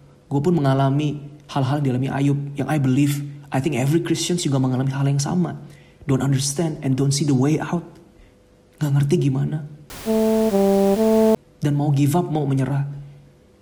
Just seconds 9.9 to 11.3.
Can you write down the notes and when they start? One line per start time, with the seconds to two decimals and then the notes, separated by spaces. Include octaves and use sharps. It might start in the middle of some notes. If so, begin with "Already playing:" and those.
10.07 A3
10.52 G3
10.97 A3